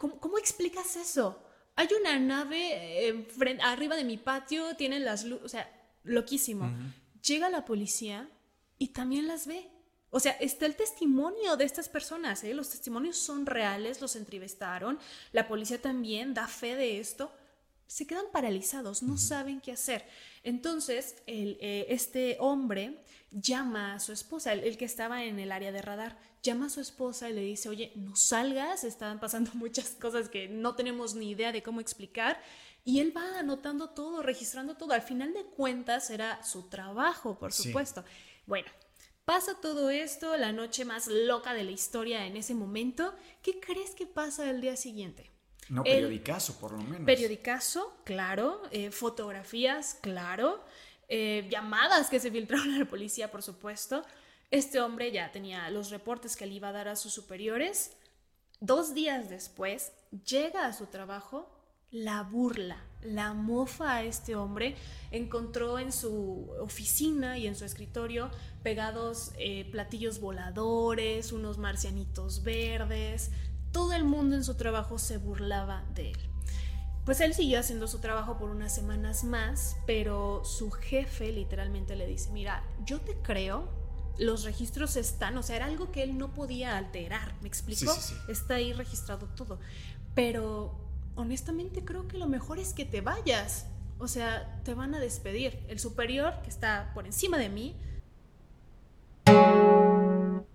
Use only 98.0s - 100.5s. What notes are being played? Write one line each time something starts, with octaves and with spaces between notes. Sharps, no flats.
F#3 G#3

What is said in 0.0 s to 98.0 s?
¿Cómo, explicas eso? Hay una nave eh, arriba de mi patio, tienen las luces, o sea, loquísimo. Llega la policía y también las ve. O sea, está el testimonio de estas personas, ¿eh? los testimonios son reales, los entrevistaron, la policía también da fe de esto, se quedan paralizados, no saben qué hacer. Entonces, el, eh, este hombre llama a su esposa, el, que estaba en el área de radar, llama a su esposa y le dice, oye, no salgas, están pasando muchas cosas que no tenemos ni idea de cómo explicar. Y él va anotando todo, registrando todo. Al final de cuentas era su trabajo, por supuesto. Bueno, pasa todo esto, la noche más loca de la historia en ese momento. ¿Qué crees que pasa el día siguiente? No, periodicazo, por lo menos. Periodicazo, claro. Eh, fotografías, claro. Eh, llamadas que se filtraron a la policía, por supuesto. Este hombre ya tenía los reportes que le iba a dar a sus superiores. Dos días después, llega a su trabajo la burla, la mofa a este hombre. Encontró en su oficina y en su escritorio pegados eh, platillos voladores, unos marcianitos verdes, todo el mundo en su trabajo se burlaba de él. Pues él siguió haciendo su trabajo por unas semanas más, pero su jefe literalmente le dice, mira, yo te creo, los registros están, o sea, era algo que él no podía alterar, ¿me explico? Está ahí registrado todo, pero honestamente creo que lo mejor es que te vayas, o sea, te van a despedir. El superior, que está por encima de mí,